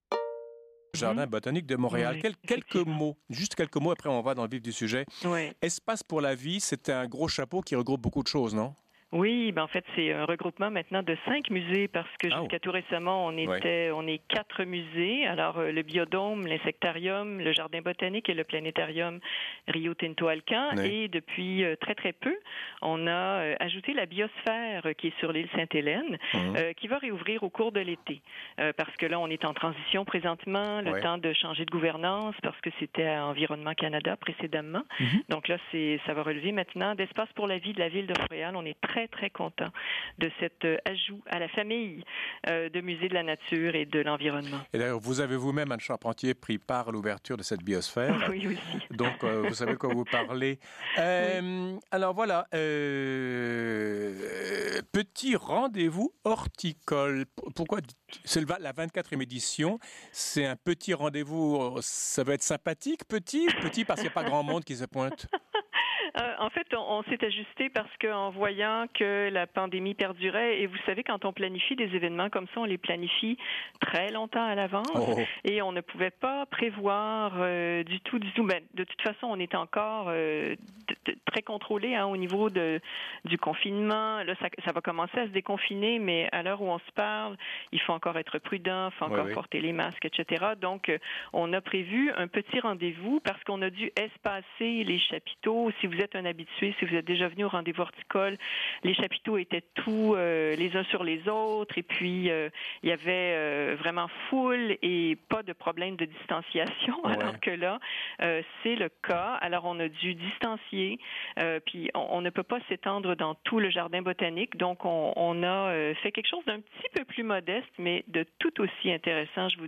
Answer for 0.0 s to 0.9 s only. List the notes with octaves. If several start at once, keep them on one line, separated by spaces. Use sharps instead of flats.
A#4 D5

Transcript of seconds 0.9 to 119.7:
Jardin botanique de Montréal. quelques mots, juste quelques mots, après on va dans le vif du sujet. Espace pour la vie, c'est un gros chapeau qui regroupe beaucoup de choses, non? Oui, ben en fait c'est un regroupement maintenant de cinq musées parce que ah jusqu'à tout récemment on était on est quatre musées. Alors euh, le biodôme, l'insectarium, le jardin botanique et le planétarium Rio Tinto Alcan et depuis euh, très très peu on a euh, ajouté la biosphère qui est sur l'île Sainte-Hélène mmh. qui va réouvrir au cours de l'été parce que là on est en transition présentement, le temps de changer de gouvernance parce que c'était à Environnement Canada précédemment. Mmh. Donc là c'est ça va relever maintenant d'espace pour la vie de la ville de Montréal. On est très très, très content de cet euh, ajout à la famille euh, de musées de la nature et de l'environnement. Et d'ailleurs, vous avez vous-même, Anne Charpentier, pris part à l'ouverture de cette biosphère. oui, aussi. Donc, euh, vous savez quoi vous parlez. Alors voilà, petit rendez-vous horticole. Pourquoi c'est la 24e édition. C'est un petit rendez-vous. Ça va être sympathique, petit, petit parce qu'il n'y a pas grand monde qui se pointe. Euh, en fait, on, s'est ajusté parce qu'en voyant que la pandémie perdurait, et vous savez, quand on planifie des événements comme ça, on les planifie très longtemps à l'avance, oh. et on ne pouvait pas prévoir euh, du tout, du tout. Ben, de toute façon, on était encore euh, très contrôlé hein, au niveau de, du confinement. Là, ça, ça, va commencer à se déconfiner, mais à l'heure où on se parle, il faut encore être prudent, il faut encore porter les masques, etc. Donc, on a prévu un petit rendez-vous parce qu'on a dû espacer les chapiteaux. Si vous êtes un habitué, si vous êtes déjà venu au rendez-vous horticole, les chapiteaux étaient tous euh, les uns sur les autres et puis euh, il y avait euh, vraiment foule et pas de problème de distanciation alors que là c'est le cas. Alors on a dû distancier puis on, ne peut pas s'étendre dans tout le jardin botanique donc on, on a fait quelque chose d'un petit peu plus modeste mais de tout aussi intéressant je vous